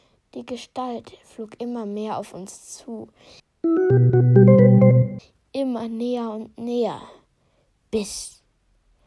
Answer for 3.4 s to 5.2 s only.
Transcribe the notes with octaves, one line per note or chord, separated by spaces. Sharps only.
E4
F#4
B2 G4
B2 F#4
G3 G4
C5
B2 B4
B2 C5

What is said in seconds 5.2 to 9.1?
immer näher und näher, bis